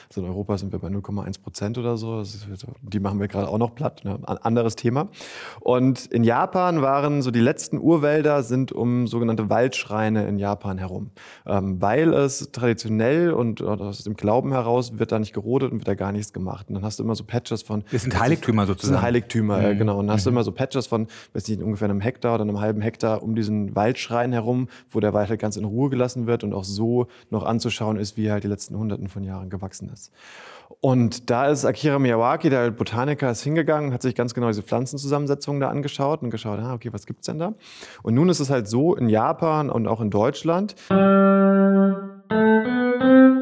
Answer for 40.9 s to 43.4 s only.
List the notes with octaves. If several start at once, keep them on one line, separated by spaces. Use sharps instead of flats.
G3
A3
B3
C4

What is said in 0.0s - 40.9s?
Also in Europa sind wir bei 0,1 Prozent oder so. Ist, die machen wir gerade auch noch platt. Ne? Ein anderes Thema. Und in Japan waren so die letzten Urwälder sind um sogenannte Waldschreine in Japan herum. Ähm, weil es traditionell und aus dem Glauben heraus wird da nicht gerodet und wird da gar nichts gemacht. Und dann hast du immer so Patches von... Das sind Heiligtümer sozusagen. Das sind Heiligtümer, mhm. ja, genau. Und dann hast du mhm. immer so Patches von, weiß nicht, ungefähr einem Hektar oder einem halben Hektar um diesen Waldschrein herum, wo der Wald halt ganz in Ruhe gelassen wird und auch so noch anzuschauen ist, wie er halt die letzten Hunderten von Jahren gewachsen ist. Und da ist Akira Miyawaki, der Botaniker, ist hingegangen, hat sich ganz genau diese Pflanzenzusammensetzung da angeschaut und geschaut, ah, okay, was gibt's denn da? Und nun ist es halt so in Japan und auch in Deutschland,